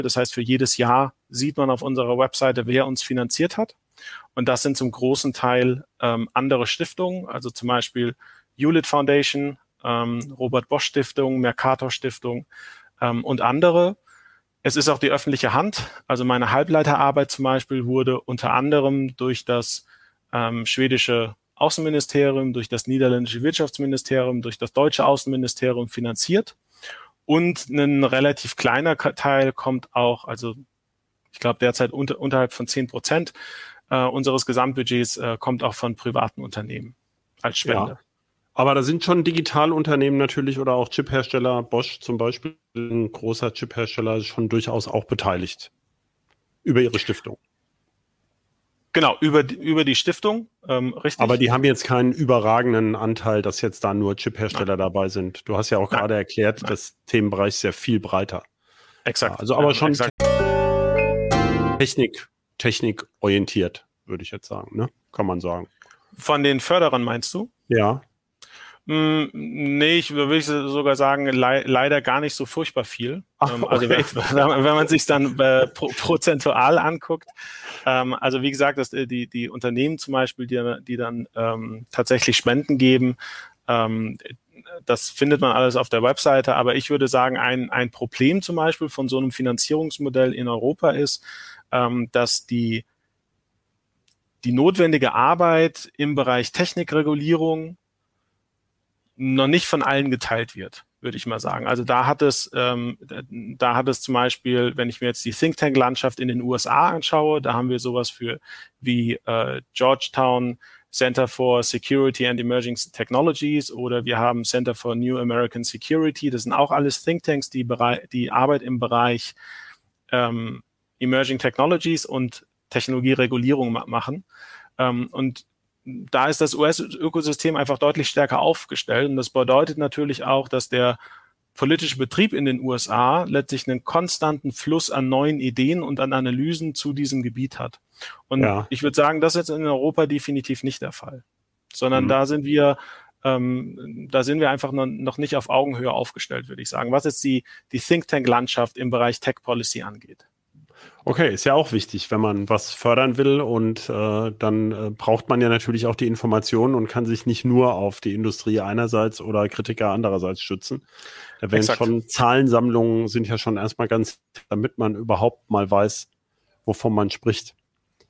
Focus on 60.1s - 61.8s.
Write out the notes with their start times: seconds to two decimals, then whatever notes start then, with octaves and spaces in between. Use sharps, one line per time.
60.20 B1 C#4 D4
60.39 G#1 G4 C#5 F#6
60.94 A4 C7 D#7
61.31 D#2 A2 C4 F4 G4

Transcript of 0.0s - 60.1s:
Das heißt, für jedes Jahr sieht man auf unserer Webseite, wer uns finanziert hat. Und das sind zum großen Teil ähm, andere Stiftungen, also zum Beispiel Hewlett Foundation, ähm, Robert Bosch Stiftung, Mercator Stiftung und andere. Es ist auch die öffentliche Hand. Also meine Halbleiterarbeit zum Beispiel wurde unter anderem durch das ähm, schwedische Außenministerium, durch das niederländische Wirtschaftsministerium, durch das deutsche Außenministerium finanziert. Und ein relativ kleiner Teil kommt auch, also ich glaube derzeit unter, unterhalb von zehn Prozent äh, unseres Gesamtbudgets äh, kommt auch von privaten Unternehmen als Spende. Ja. Aber da sind schon Digitalunternehmen natürlich oder auch Chiphersteller, Bosch zum Beispiel, ein großer Chiphersteller, schon durchaus auch beteiligt über ihre Stiftung. Genau, über, die, über die Stiftung, ähm, richtig. Aber die haben jetzt keinen überragenden Anteil, dass jetzt da nur Chiphersteller Nein. dabei sind. Du hast ja auch Nein. gerade erklärt, Nein. das Themenbereich ist ja viel breiter. Exakt. Ja, also aber schon exakt.